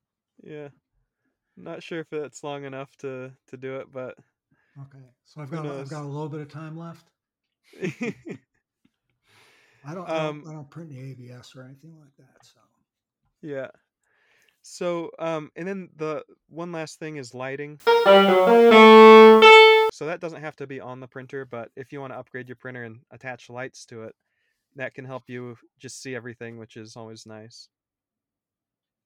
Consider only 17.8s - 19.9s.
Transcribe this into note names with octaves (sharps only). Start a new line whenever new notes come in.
A#4
G3
F#3
A#3
A3
A4